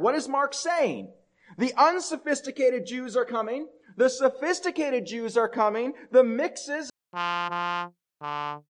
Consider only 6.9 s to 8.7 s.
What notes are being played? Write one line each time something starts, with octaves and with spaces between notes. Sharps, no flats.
F3
F3
D3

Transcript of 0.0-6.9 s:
What is Mark saying? The unsophisticated Jews are coming. The sophisticated Jews are coming. The mixes